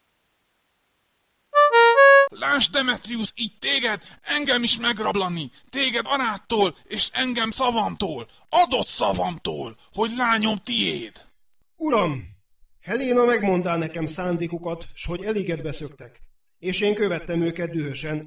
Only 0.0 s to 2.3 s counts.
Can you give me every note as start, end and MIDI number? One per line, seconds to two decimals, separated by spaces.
1.55 1.66 74
1.73 1.91 70
1.96 2.21 73